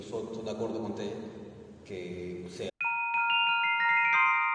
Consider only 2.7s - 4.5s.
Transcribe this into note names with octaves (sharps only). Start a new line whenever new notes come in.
A#5 F6 D#7
A#5 F6 D#7
F7
A#5 F6 D#7
C7
A#5 F6 A#6 C7
D#7
D7
C6 D#6 G6 C7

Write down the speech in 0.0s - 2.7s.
so- sono d'accordo con te che se